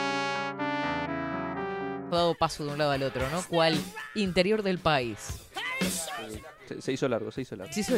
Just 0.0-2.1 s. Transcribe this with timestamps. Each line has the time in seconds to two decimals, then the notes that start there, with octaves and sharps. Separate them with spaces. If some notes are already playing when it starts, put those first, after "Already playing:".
Already playing: C#3 G3 C#4
0.11 C#3
0.35 G3
0.58 C#3 D4
0.83 E2
1.07 C#3 E4
1.32 F#3
1.56 G3 G4
1.80 C#3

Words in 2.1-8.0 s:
dado paso de un lado al otro, ¿no? Cual interior del país. Se, se hizo largo, se hizo largo. Se hizo